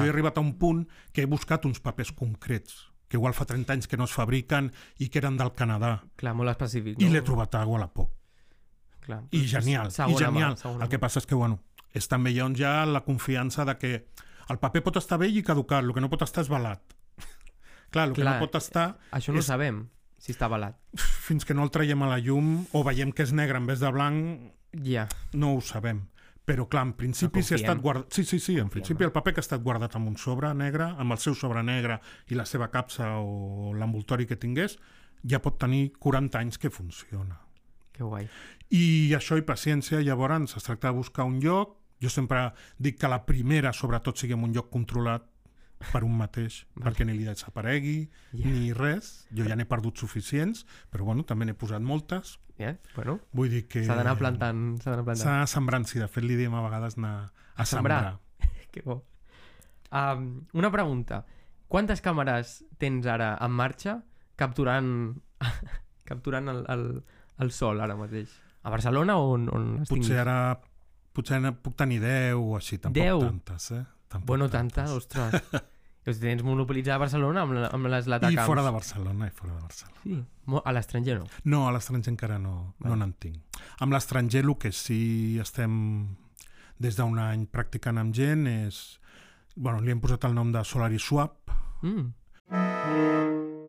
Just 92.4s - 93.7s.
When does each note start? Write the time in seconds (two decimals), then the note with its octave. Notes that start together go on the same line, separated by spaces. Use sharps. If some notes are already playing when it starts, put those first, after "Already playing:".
92.50 F#3 B3 E4 A4 D#5
92.86 D#3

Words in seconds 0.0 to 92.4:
jo he arribat a un punt que he buscat uns papers concrets, que igual fa 30 anys que no es fabriquen i que eren del Canadà, Clar, molt específic. i no? l'he trobat a Wallapop. Clar. I genial, i genial. Mà, el que passa és que, bueno, és també llavors ja la confiança de que el paper pot estar vell i caducat, el que no pot estar és balat. Clar, el que Clar, no pot estar Això no és- ho sabem, si està avalat. fins que no el traiem a la llum o veiem que és negre en vez de blanc, Ja. no ho sabem. Però, clar, en principi, No si ha estat guardat... Sí, sí, sí, en Confiem, principi el paper que ha estat guardat amb un sobre negre, amb el seu sobre negre i la seva capsa o l'envoltori que tingués, ja pot tenir 40 anys que funciona. Que guai. I això i paciència, llavors es tracta de buscar un lloc. Jo sempre dic que la primera, sobretot, sigui en un lloc controlat, per un mateix, Vale. perquè ni li desaparegui, Ja. ni res. Jo ja n'he perdut suficients, però bueno, també n'he posat moltes. Ja, bueno, Vull dir que... s'ha d'anar plantant, s'ha d'anar plantant. S'ha d'anar sembrant, sí. De fet, li diem a vegades anar a, sembrar. sembrar. Que bo. Um, una pregunta. Quantes càmeres tens ara en marxa capturant, capturant el, el, el sol ara mateix? A Barcelona o on, on les tinguis? Potser ara... Potser puc tenir 10 o així, tampoc 10? tantes, eh? Tampoc Bueno, tanta, tantes. ostres. Us tens monopolitzada a Barcelona amb, amb les I latacams. fora de Barcelona, i fora de Barcelona. Sí, a l'estranger no. No, a l'estranger encara no, no n'en tinc. Amb l'estranger el que sí estem des d'un any practicant amb gent és... Bueno, li hem posat el nom de Solari Swap Mm.